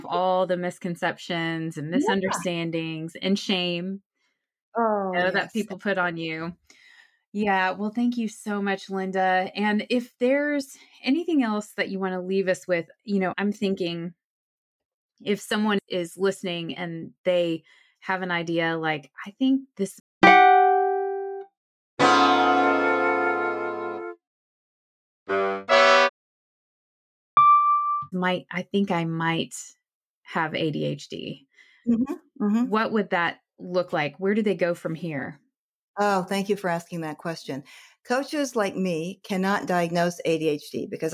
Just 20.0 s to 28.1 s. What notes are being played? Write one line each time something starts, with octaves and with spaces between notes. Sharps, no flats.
G4 F#5
G#2 B3 C#4 F4 A4
G2
B3 G4 C#5 E5
D6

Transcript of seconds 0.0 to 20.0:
Off all the misconceptions and misunderstandings yeah. and shame oh, you know, yes. that people put on you. Yeah, well, thank you so much, Linda. And if there's anything else that you want to leave us with, you know, I'm thinking if someone is listening and they have an idea like, I think this